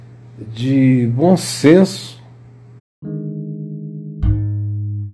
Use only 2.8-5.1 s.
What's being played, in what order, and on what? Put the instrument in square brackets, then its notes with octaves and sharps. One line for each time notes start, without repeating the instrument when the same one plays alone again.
[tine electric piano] D3 D#3 G#3
[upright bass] G#2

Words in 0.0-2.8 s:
de bom senso,